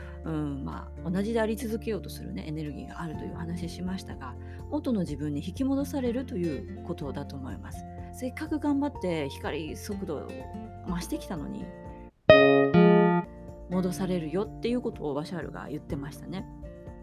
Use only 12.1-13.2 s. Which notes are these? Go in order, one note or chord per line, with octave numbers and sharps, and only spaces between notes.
C#3 D#5
F3 G#3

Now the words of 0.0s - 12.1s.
うんまあ、同じであり続けようとする、ね、エネルギーがあるという話しましたが元の自分に引き戻されるということだと思いますせっかく頑張って光速度を増してきたのに